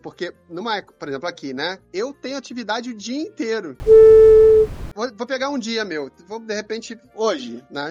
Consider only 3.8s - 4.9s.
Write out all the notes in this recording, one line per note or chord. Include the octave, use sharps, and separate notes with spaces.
A4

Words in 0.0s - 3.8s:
Porque, numa, por exemplo, aqui, né? Eu tenho atividade o dia inteiro.